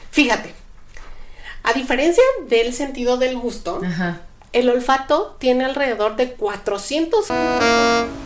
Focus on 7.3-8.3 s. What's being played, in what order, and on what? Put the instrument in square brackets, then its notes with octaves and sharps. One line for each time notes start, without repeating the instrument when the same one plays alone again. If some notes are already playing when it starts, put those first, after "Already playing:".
Already playing: [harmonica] B3 [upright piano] C#4 E4
[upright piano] D#4
[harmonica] A#3 [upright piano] C#4
[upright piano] C#4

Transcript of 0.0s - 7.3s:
fíjate. A diferencia del sentido del gusto, Ajá. El olfato tiene alrededor de 400